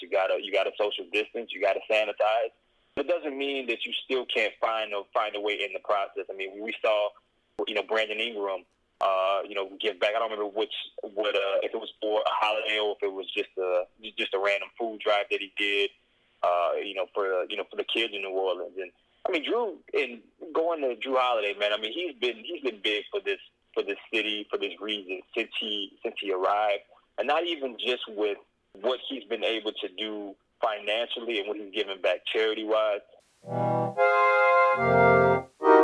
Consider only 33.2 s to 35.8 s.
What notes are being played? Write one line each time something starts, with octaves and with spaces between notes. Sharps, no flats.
B2 E3 G3
G#4 C5 F5 G#5
F2 C3 A#3 G4 F5
D#4 E4 F#4 G4 A#4 D#5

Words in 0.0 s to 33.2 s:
You gotta you gotta social distance. You gotta sanitize. It doesn't mean that you still can't find a find a way in the process. I mean, we saw, you know, Brandon Ingram, uh, you know, give back. I don't remember which what uh, if it was for a holiday or if it was just a just a random food drive that he did. Uh, you know, for you know for the kids in New Orleans, and I mean Jrue and going to Jrue Holiday, man. I mean he's been he's been big for this for this city for this region since he since he arrived, and not even just with what he's been able to do financially and what he's given back charity wise,